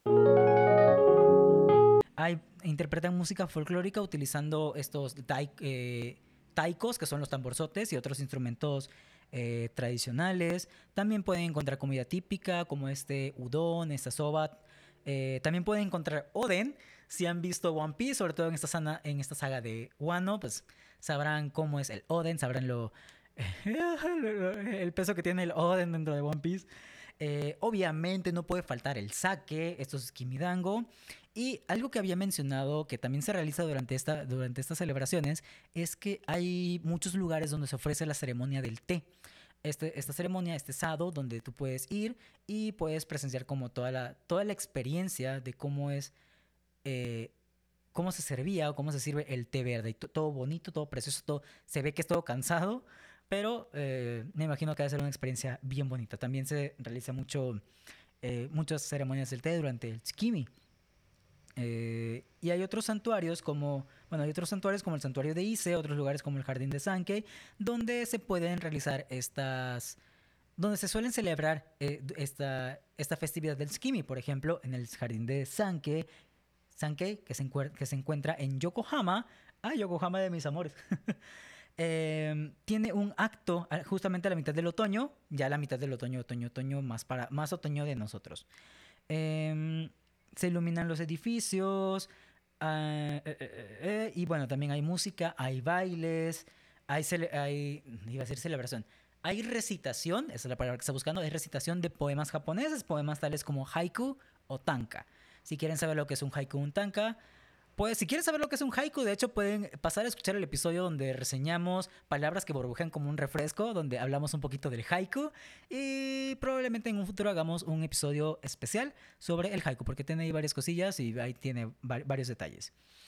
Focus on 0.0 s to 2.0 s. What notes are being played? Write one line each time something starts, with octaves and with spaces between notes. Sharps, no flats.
A#2 G#4
A#4
F#3 C#5
F#5
A#2 G#5
F#5
F#3 D#5
D#5
F#2 C#5
G#4
D#3 F#3 F#4
G#4
F#2
D#3 F#3
A#2 G#4